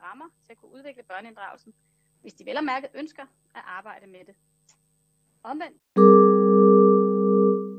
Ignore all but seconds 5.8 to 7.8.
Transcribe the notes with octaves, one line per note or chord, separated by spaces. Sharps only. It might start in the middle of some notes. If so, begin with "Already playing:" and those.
G3 C4 G#4 A#4 D6